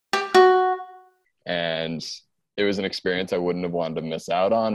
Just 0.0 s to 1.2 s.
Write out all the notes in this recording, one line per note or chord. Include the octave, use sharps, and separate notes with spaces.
G4
F#4